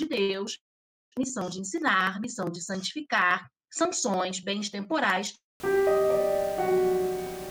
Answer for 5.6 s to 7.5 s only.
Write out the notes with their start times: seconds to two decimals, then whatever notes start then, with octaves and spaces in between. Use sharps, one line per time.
5.63 G4 G5
5.87 D#5
6.10 D5
6.58 F#4 F#5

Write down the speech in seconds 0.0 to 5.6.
Deus, missão de ensinar, missão de santificar, sanções, bens temporais